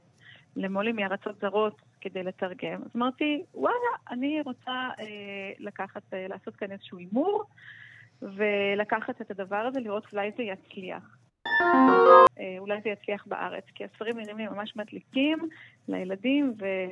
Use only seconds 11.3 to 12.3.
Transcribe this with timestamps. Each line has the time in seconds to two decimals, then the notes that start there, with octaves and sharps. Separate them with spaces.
11.45 A#5 A6
11.60 F4
11.73 C4
11.88 F#3 A#4
12.06 A#3 C5 B5 D#6